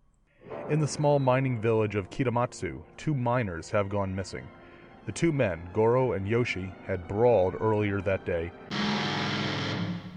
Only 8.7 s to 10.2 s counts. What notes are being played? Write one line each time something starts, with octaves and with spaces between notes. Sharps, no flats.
G#2 D3